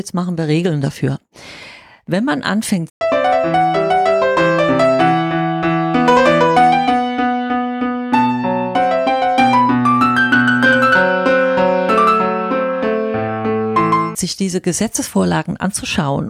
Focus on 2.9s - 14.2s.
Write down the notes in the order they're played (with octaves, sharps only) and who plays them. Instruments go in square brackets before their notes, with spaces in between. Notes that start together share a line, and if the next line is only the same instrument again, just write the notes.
[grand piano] E5
C4 D5
F#5
E5
E3
F#5
G3 E5
F#5
G3 E5
C5
E3 C5
D5
C3
E5
E3 F#5
E3
E3
B3
B4
C5
E3 D5
B4
B3 F#5
G5
B3 F#5
B3
B3
B3
B2 A5
F#3
C4 F#5
E5
C4 G5
F#5
B2 G5
B5
B2
D6
B2 E6
G6
B2 F#6
F#6
C4 G6
F#6
E6
F#3 F#6
C4
F#3
A3 E6
D6
E6
F#3
C4
A3
A2
A3
E3 C6
C6